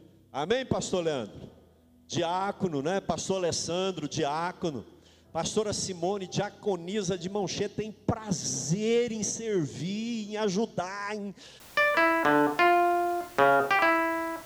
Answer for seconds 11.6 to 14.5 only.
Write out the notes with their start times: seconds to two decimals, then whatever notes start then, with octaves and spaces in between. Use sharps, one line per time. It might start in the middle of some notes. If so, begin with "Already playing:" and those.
11.77 D5
11.97 E4
12.25 D3
12.59 F4
13.38 C#3
13.71 G4
13.82 E4